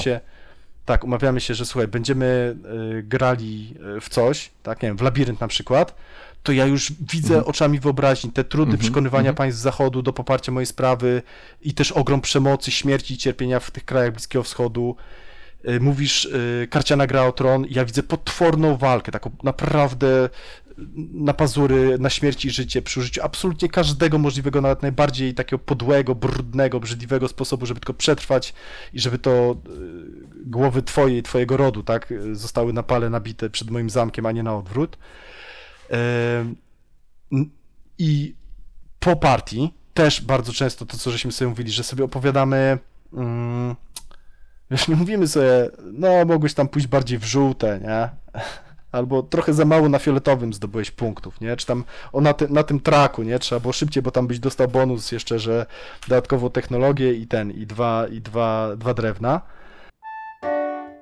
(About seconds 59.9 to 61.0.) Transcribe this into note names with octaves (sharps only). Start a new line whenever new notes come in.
A5
D4 F#4 G#4 D5 F5